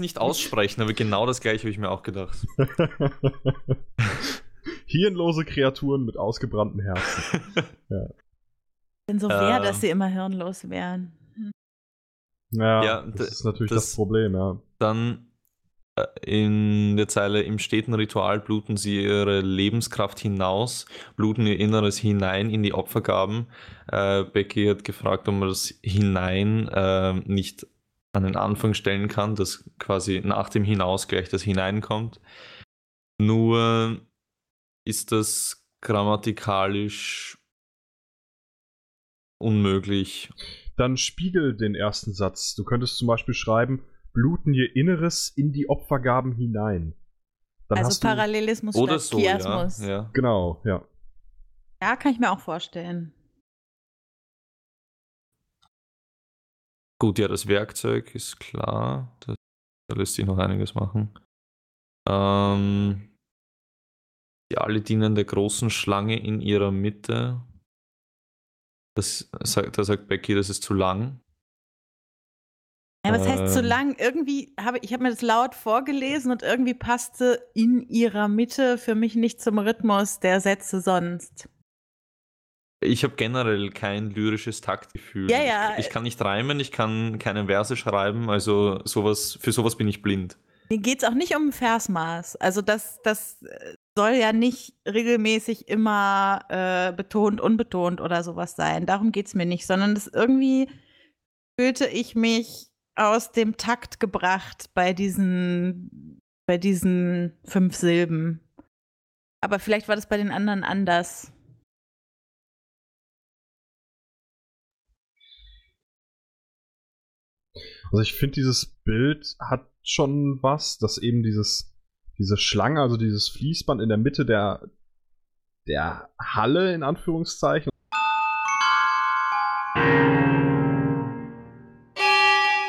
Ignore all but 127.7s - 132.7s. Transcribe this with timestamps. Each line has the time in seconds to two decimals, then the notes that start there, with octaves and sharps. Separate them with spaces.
127.92 A5 D#6 F#6 E7
128.45 C#6 C#7
128.61 C6 D6 F6 F#6 G#6
129.32 G#5
129.76 D#2 A#2 C#3 F3 A#3 C4
131.96 G4 G#5